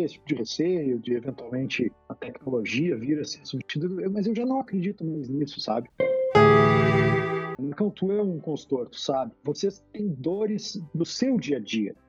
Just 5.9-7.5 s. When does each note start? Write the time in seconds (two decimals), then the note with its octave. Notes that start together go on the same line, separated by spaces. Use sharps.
6.00 C5
6.35 D2 A2 E3 G4 G#4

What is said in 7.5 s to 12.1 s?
Então, tu é um consultor, tu sabe, vocês têm dores do seu dia a dia.